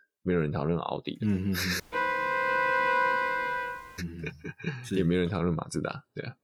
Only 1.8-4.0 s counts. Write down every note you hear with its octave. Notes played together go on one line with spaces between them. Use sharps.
B4 C5